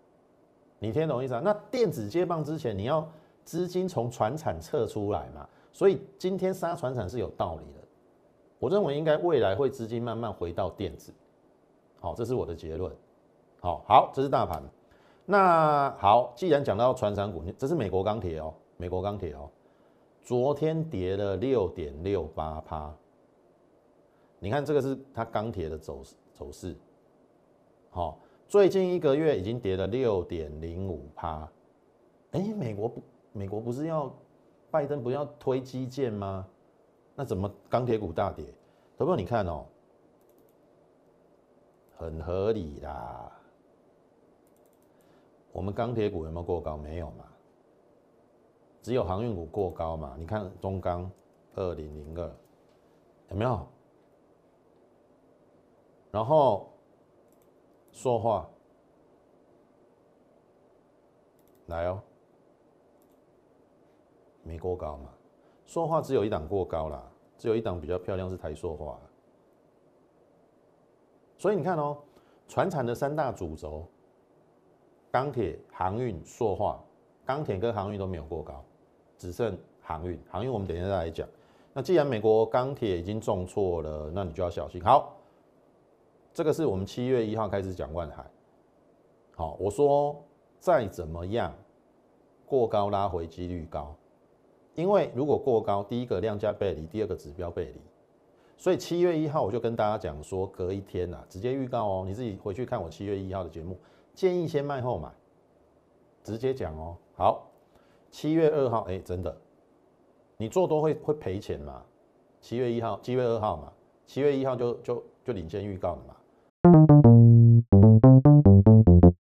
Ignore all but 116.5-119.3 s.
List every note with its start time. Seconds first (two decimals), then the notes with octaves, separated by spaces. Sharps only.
116.65 F3
116.74 D#3
116.89 D3
117.04 A#2
117.72 G2
117.83 A2
118.04 C3
118.25 D3
118.46 G2
118.66 A2
118.87 F2
119.03 F2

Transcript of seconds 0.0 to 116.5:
你听懂意思啊？那电子接棒之前，你要。资金从船产撤出来嘛，所以今天杀船产是有道理的。我认为应该未来会资金慢慢回到电子，好，这是我的结论。好好，这是大盘。那好，既然讲到船产股，这是美国钢铁哦，美国钢铁哦，昨天跌了六点六八趴。你看这个是它钢铁的走走势，好，最近一个月已经跌了六点零五趴。哎，美国不。美国不是要拜登不要推基建吗？那怎么钢铁股大跌？朋友你看哦，很合理啦。我们钢铁股有没有过高？没有嘛，只有航运股过高嘛。你看中钢二零零二有没有？然后说话来哦。没过高嘛？塑化只有一档过高啦，只有一档比较漂亮是台塑化。所以你看哦，船产的三大主轴，钢铁、航运、塑化，钢铁跟航运都没有过高，只剩航运。航运我们等一下再来讲。那既然美国钢铁已经重挫了，那你就要小心。好，这个是我们七月一号开始讲万海。好，我说再怎么样，过高拉回几率高。因为如果过高，第一个量价背离，第二个指标背离，所以七月一号我就跟大家讲说，隔一天呐，直接预告哦，你自己回去看我七月一号的节目，建议先卖后买，直接讲哦。好，七月二号，哎，真的，你做多会会赔钱嘛？七月一号，七月二号嘛，七月一号就就就领先预告了嘛，